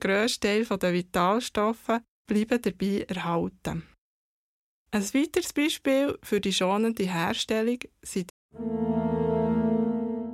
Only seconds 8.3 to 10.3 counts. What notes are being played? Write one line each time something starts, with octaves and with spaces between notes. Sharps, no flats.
E2 A3 A#3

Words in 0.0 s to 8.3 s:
grösste Teil der Vitalstoffe bleiben dabei erhalten. Ein weiteres Beispiel für die schonende Herstellung sind